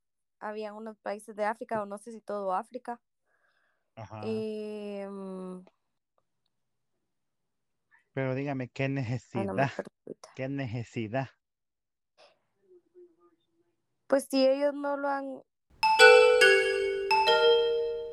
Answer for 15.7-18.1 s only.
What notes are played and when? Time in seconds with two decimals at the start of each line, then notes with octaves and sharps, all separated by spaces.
15.83 A5
15.99 A4 B4 G5 E6 F#6 E7
16.41 G4 F#6 G#6 C#7 F7 G7
17.11 A5
17.27 A#4 D#5